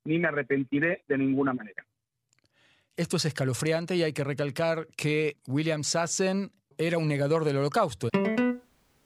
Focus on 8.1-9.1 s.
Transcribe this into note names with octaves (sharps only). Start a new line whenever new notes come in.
G3
A3
B3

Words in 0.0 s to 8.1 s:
ni me arrepentiré de ninguna manera. Esto es escalofriante y hay que recalcar que William Sassen era un negador del holocausto